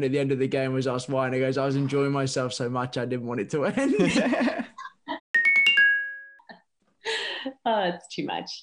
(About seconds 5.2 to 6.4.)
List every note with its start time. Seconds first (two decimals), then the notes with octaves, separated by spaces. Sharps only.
5.34 A#6
5.45 C#7
5.56 C#7
5.67 F7
5.77 G#6